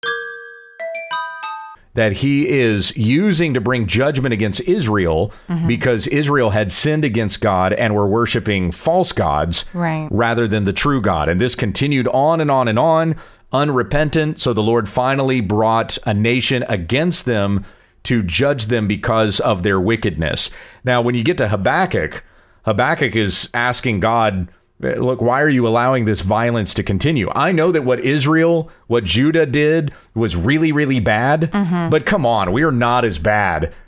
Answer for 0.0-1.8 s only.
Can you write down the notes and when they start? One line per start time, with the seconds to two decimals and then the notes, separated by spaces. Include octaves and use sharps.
0.03 A#4 D6 G6 G#6
0.80 E5
0.95 D7
1.11 B5 D#6 G6
1.43 A5 D#6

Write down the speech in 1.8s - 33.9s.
that he is using to bring judgment against Israel mm-hmm. because Israel had sinned against God and were worshiping false gods Right. rather than the true God. And this continued on and on and on, unrepentant. So the Lord finally brought a nation against them to judge them because of their wickedness. Now, when you get to Habakkuk, Habakkuk is asking God, Look, why are you allowing this violence to continue? I know that what Israel, what Judah did was really, really bad, mm-hmm. but come on, we are not as bad